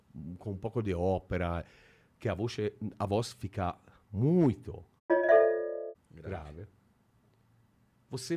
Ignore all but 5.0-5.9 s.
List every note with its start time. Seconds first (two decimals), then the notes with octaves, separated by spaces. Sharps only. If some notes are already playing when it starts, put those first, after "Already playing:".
5.10 F4 C#5 D#5
5.23 D#5
5.29 A4 C5 D5 E5